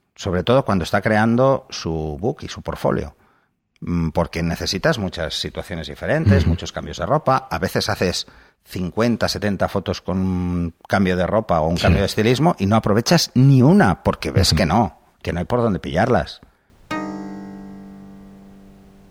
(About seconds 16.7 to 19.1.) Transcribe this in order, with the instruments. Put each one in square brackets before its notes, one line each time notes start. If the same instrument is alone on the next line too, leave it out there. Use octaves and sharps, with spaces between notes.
[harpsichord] G2 D3 [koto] D#4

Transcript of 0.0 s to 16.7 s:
Sobre todo cuando está creando su book y su portfolio. Mm, Porque necesitas muchas situaciones diferentes, muchos cambios de ropa. A veces haces 50, 70 fotos con un cambio de ropa o un Sí. cambio de estilismo y no aprovechas ni una porque ves que no, que no hay por dónde pillarlas.